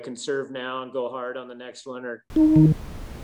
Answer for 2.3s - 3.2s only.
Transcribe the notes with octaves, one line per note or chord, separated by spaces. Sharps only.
D#4
D#3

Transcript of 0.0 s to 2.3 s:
conserve now and go hard on the next one or